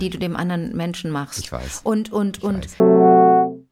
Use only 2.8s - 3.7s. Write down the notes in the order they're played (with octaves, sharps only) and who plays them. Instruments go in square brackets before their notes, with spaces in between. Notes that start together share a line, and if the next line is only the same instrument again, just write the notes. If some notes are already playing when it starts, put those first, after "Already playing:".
Already playing: [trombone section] C3 F#3 A3
F#4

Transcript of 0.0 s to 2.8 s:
die du dem anderen Menschen machst. Ich weiß. Und und Ich und weiß.